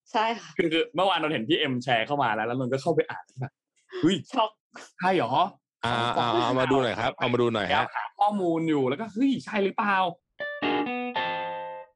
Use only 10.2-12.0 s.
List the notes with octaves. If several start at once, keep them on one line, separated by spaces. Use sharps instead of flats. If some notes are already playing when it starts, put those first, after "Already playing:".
D5
D4 D#4 F#4 G#4 A#4 D#5
B3
C5 D#5 A5